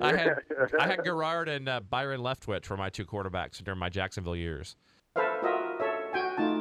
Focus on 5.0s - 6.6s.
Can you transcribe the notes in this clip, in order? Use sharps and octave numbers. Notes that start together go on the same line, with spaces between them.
A4 B4 C5 E5 F5
F4 F#4 A#4 D#5 E5
A4 C#5 E5
F#4 G5 G#5
A3 D#4 F4 A5